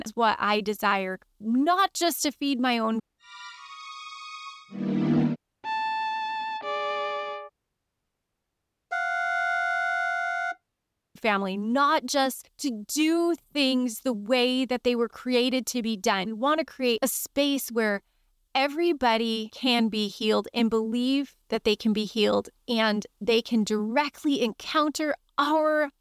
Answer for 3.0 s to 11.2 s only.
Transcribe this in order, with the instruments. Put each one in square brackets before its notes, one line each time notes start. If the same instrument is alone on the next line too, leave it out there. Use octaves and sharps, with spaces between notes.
[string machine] B5 D6 F6 A#6
C#6 D#6
D#3 G3 A#3 B3 D4 E4
[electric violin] A5
G#4 D5
[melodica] F5 F#5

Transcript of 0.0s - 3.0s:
Is what I desire. Not just to feed my own